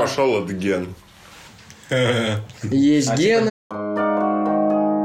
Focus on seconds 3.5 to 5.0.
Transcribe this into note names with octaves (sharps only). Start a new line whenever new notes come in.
G#2 C6
D#4 D5 F5 F#5
F#4 C5
D#3
G#4